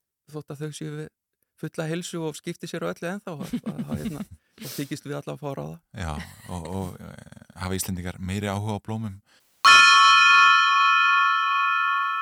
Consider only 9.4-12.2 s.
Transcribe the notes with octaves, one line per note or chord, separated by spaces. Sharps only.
C#6 E6 F6 A6 D#7